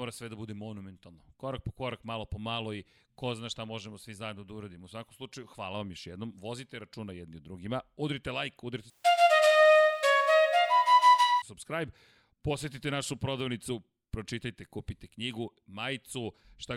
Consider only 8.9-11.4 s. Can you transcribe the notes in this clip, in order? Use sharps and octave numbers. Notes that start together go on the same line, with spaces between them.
F5
F5
D#5
D#5
C#5
D#5
F5
B5
B5
B5
B5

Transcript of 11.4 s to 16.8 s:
subscribe, posetite našu prodavnicu, pročitajte, kupite knjigu, majicu, šta